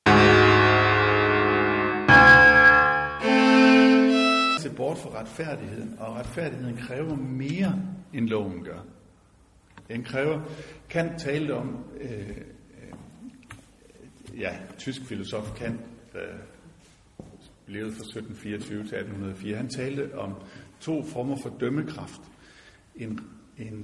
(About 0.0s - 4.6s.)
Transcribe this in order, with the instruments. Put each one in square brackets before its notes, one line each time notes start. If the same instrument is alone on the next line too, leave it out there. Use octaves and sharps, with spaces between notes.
[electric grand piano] D2 G#2 F#4
[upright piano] D2 [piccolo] G#6
[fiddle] A3 C4
E5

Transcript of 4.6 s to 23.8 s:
se bort fra retfærdigheden, og retfærdigheden kræver mere, end loven gør. Den kræver, kan talte om, øh, øh, ja, tysk filosof Kant, der levede fra 1724 til 1804, han talte om to former for dømmekraft. En, en